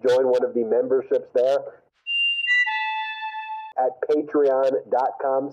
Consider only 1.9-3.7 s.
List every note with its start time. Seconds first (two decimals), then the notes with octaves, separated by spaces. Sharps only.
2.07 F7
2.47 B6
2.67 A5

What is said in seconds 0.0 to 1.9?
Join one of the memberships there